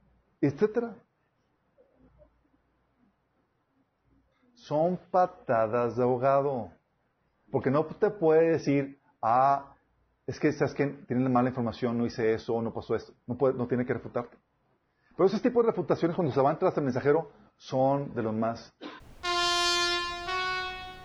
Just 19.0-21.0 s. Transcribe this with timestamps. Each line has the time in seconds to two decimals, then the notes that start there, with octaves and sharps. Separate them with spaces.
19.25 F4
20.27 F#4